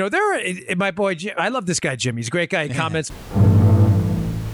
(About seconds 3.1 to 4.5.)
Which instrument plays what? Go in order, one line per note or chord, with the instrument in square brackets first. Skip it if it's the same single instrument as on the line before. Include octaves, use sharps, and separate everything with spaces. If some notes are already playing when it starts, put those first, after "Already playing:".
[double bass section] A1 G2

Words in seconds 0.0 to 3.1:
know, there. Are, my boy, Jim, I love this guy, Jim. He's a great guy. He comments